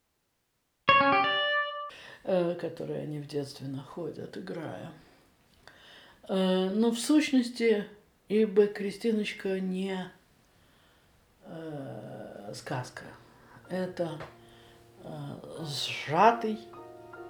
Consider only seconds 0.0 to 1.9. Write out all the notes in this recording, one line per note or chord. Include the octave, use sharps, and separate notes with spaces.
C#5
C#4
G4
D5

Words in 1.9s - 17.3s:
э, которые они в детстве находят, играя. Э, но в сущности, ибо Кристиночка не сказка. Это сжатый,